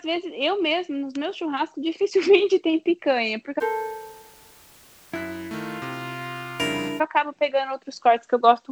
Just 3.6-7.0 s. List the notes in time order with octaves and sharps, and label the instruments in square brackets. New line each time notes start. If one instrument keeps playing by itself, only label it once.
[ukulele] A4 A#4 C5
[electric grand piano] F#2 F#6 B6 [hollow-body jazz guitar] E4
[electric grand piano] D#3 A3 [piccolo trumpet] F4
[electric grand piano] C3
[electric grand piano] F2 C#3 G3 [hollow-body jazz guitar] D4 E4 [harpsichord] A#4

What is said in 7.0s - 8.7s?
eu acabo pegando outros cortes que eu gosto